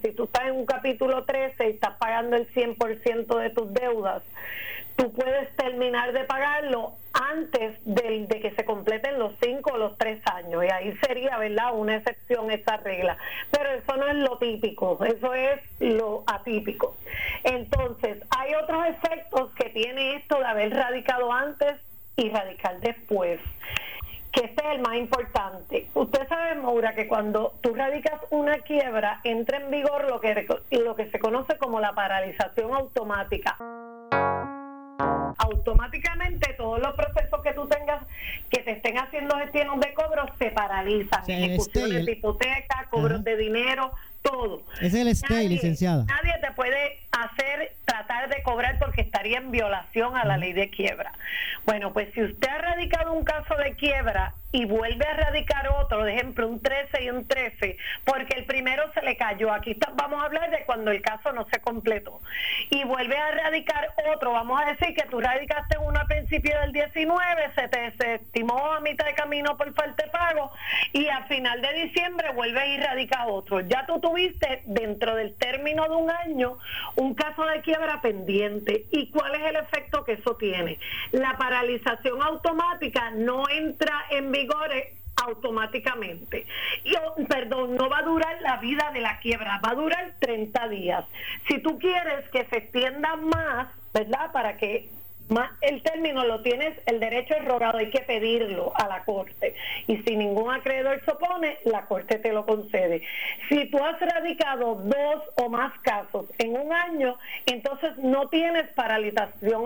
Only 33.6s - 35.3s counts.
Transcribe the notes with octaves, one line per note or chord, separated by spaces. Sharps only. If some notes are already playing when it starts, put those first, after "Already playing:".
Already playing: A#3
F#2 C#3 C#4
D#2 C#3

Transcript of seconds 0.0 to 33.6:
Si tú estás en un capítulo 13 y estás pagando el 100% de tus deudas, tú puedes terminar de pagarlo antes de, que se completen los 5 o los 3 años. Y ahí sería, ¿verdad?, una excepción esa regla. Pero eso no es lo típico, eso es lo atípico. Entonces, hay otros efectos que tiene esto de haber radicado antes y radicar después que este es el más importante. Usted sabe, Maura, que cuando tú radicas una quiebra, entra en vigor lo que, lo que se conoce como la paralización automática.